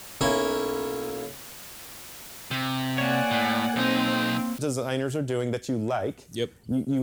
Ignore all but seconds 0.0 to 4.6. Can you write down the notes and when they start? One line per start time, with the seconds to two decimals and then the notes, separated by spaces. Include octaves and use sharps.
0.21 B1 A#3 C#4 E4
2.51 C3
2.98 A#3 C#5 D5 F#5 G#5
3.31 A2
3.76 B1 C4 D#4